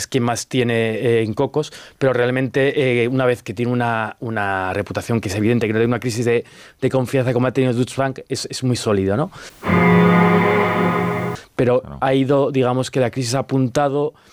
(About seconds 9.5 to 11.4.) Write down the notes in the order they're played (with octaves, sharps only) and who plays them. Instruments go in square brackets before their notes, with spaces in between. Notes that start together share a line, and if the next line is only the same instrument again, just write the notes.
[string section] G#2 B2 F3 G#3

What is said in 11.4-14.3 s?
Pero claro. ha ido, digamos que la crisis ha apuntado